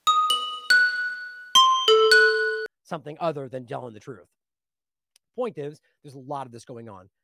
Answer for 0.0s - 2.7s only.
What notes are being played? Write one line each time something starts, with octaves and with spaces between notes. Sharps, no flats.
D#6
F#7
F#6
C6
A4
F#6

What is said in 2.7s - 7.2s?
something other than telling the truth. Point is, there's a lot of this going on.